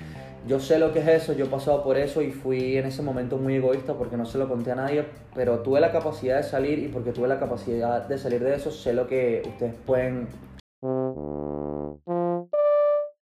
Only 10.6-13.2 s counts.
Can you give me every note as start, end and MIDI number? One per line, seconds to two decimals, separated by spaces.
10.83 11.10 48
11.16 11.91 38
12.08 12.39 53
12.54 13.05 74